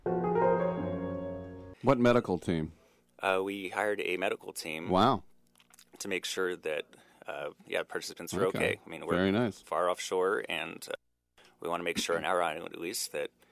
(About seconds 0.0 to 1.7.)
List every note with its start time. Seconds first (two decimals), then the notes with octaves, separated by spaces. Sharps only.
0.06 F3 F#4
0.24 G#4
0.35 A#4
0.42 F3 C5
0.60 C#5
0.77 F#2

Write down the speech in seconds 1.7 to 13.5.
What medical team? Uh, we hired a medical team. Wow. To make sure that uh, yeah participants were Okay. okay. I mean, we're Very nice. far offshore, and uh, we want to make sure in our island at least that